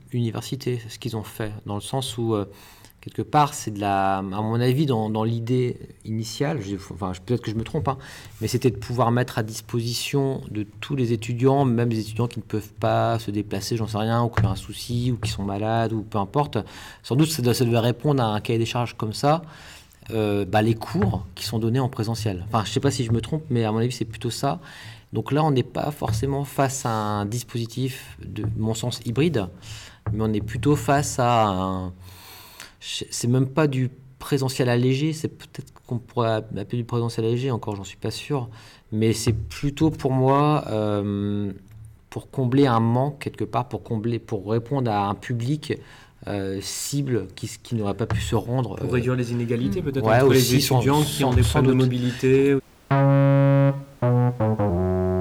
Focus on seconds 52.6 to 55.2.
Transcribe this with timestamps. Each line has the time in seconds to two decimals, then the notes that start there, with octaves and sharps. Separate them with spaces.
52.91 C#3
54.02 B2
54.40 A2
54.59 G#2
54.69 F2
54.77 F#2